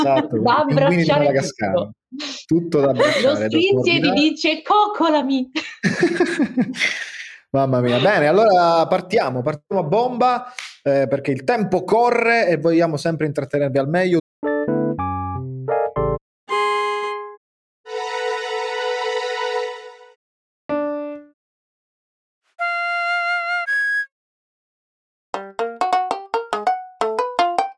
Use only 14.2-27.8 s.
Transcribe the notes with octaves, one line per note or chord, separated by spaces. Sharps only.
D4 A4 D5 A6
D3 A3 B3 E4 B4
F#2 G#5 D6
C3
A4 A#4 D5 D#5 F5 G#5
A1 C#3 G4 A4 D5 C6
G#4 C6
A4 B4 F#5 A#5 B5
D4
F5
G#6
G3
A#3
F#4
F#4
G4
A#4
G#3
F#5
A3
B4
F4
G5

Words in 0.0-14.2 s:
Esatto, da di abbracciare tutto. Tutto da Lo abbracciare. da stringe e ti coordinare. dice coccolami. Mamma mia, bene, allora partiamo, partiamo a bomba eh, perché il tempo corre e vogliamo sempre intrattenervi al meglio.